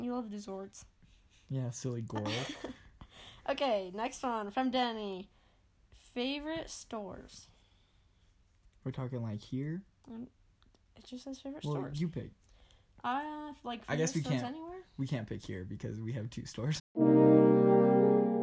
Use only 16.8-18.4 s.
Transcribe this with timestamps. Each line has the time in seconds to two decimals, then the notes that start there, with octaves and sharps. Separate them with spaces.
16.97 C3 G3 A#3 D#4
17.67 G4
18.00 G#4